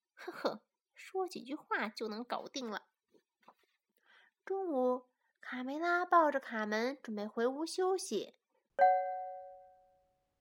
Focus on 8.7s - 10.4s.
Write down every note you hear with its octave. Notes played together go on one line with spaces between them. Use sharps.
C#5 F#5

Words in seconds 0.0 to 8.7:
呵呵，说几句话就能搞定了。中午，卡梅拉抱着卡门准备回屋休息。